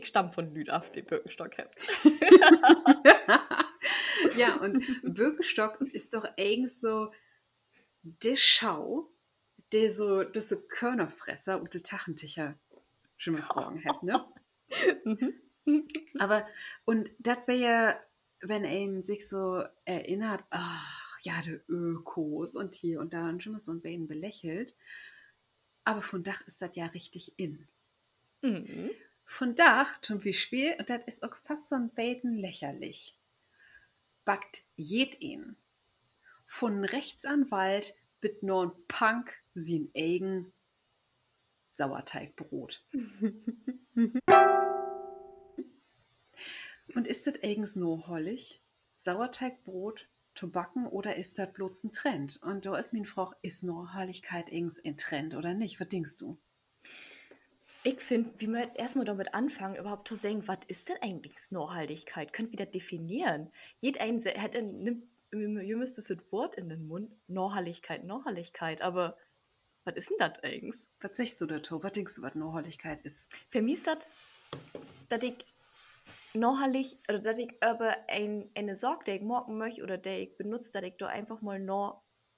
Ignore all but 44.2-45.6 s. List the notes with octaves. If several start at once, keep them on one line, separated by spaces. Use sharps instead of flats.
F#4 G4 E5